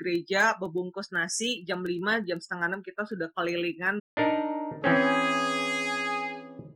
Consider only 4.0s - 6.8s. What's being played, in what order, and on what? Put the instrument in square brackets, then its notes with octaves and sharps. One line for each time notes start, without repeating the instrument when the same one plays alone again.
[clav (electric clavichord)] D4 D#4 A#4
[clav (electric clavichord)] E3 C4 C#4 [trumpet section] G#4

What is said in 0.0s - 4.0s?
gereja, berbungkus nasi, jam 5, jam setengah 6 kita sudah kelilingan